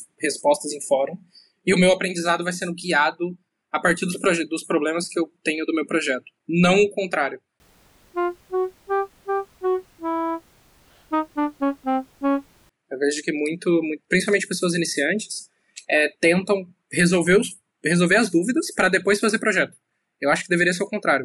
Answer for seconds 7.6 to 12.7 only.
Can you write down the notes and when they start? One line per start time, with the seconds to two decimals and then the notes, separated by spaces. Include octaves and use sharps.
8.16 F4
8.52 F#4
8.90 G4
9.28 G4
9.64 F#4
10.01 E4
11.12 D#4
11.37 D4
11.62 C#4
11.86 C4
12.24 C#4